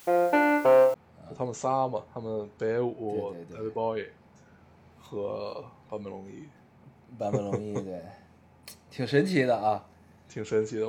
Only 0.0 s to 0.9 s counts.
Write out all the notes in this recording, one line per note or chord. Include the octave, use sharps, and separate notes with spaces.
F3
D4
C3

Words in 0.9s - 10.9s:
他们仨嘛，他们北野武大卫鲍伊和坂本龙一，坂本龙一对，挺神奇的啊。挺神奇的。